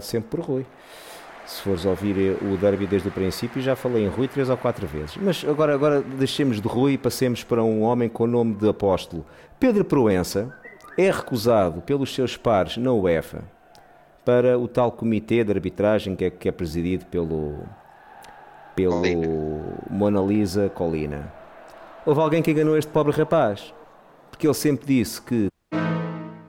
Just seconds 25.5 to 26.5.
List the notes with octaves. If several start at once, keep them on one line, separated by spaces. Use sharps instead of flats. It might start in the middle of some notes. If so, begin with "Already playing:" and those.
G#2 E3 A3 D#4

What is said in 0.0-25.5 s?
sempre por Rui. Se fores ouvir o derby desde o princípio, já falei em Rui três ou quatro vezes. Mas agora, agora deixemos de Rui e passemos para um homem com o nome de apóstolo. Pedro Proença é recusado pelos seus pares na UEFA para o tal comitê de arbitragem que é, que é presidido pelo, pelo Colina. Mona Lisa Colina. Houve alguém que enganou este pobre rapaz. porque ele sempre disse que,